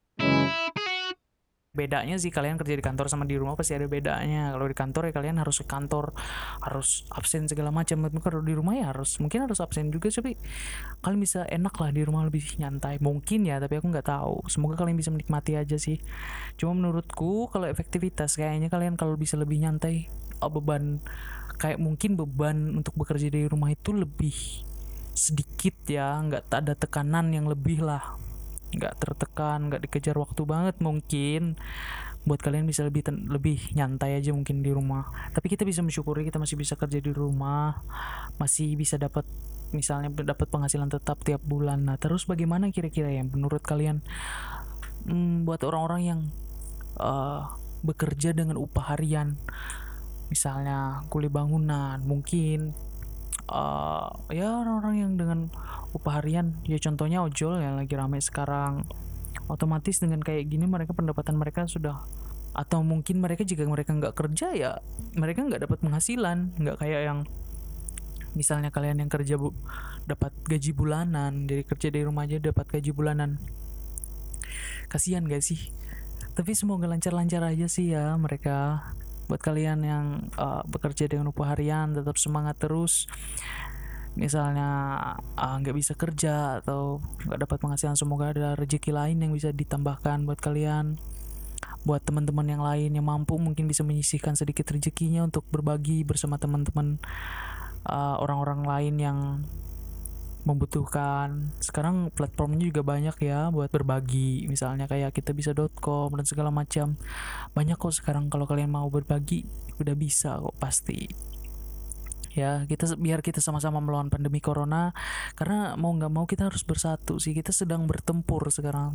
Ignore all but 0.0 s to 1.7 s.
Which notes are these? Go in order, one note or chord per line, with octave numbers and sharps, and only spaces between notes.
F#2 C#3 E3 G#3 C#4 E4
G#4
F#4